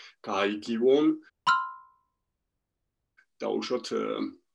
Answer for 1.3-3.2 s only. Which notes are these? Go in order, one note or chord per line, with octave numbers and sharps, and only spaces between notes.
B5 C6 E6 F6